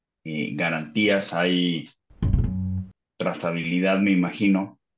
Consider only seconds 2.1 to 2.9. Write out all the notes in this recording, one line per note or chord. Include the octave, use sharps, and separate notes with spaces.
F#2
E3
C#3
G#2
F#2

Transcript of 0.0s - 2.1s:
eh, garantías, hay